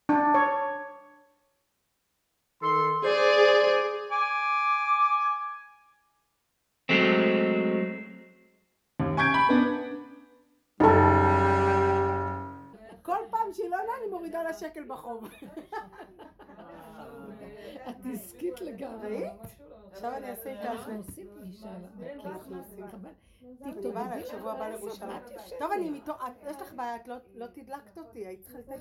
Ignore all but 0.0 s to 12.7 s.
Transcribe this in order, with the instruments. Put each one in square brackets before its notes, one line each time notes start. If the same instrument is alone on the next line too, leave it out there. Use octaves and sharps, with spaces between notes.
[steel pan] D4
C#5
[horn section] D#3 A4 C6
[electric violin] G#4 [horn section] C5 D5
[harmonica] G#5 D6
[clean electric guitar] F#3 G#3 A3 C4
[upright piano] D#2
G#5 C#6 G6 G#6 D7
B5
B3 D4
[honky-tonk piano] F#1 [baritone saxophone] G3 [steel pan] D#4 A4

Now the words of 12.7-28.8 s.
כל פעם שהיא לא עונה, אני מורידה לה שקל בחוב. את עסקית לגמרי. עכשיו אני אעשה איתה אנחנו. עושים פגישה על כן, אנחנו עושים, שבוע הבא לירושלים. טוב, אני מתו... יש לך בעיה, את לא- לא תדלקת אותי, היית צריכה לתדלק.